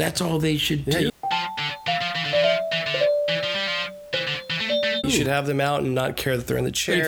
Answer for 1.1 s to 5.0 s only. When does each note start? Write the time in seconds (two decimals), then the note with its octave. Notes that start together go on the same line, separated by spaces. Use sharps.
1.23 G5
1.32 F3 A5
1.59 D3
1.88 E3 F5
2.02 F3
2.16 E3
2.26 D3
2.33 E3 D5
2.44 F3 E5
2.73 E3
2.87 D3
2.94 C5
3.01 D5
3.28 E3
3.43 F3
3.55 G3
3.67 F3
4.13 E3 C5
4.27 D3
4.50 E3
4.61 A3
4.70 D5
4.84 A3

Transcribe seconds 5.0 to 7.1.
you should have them out and not care that they're in the But chair.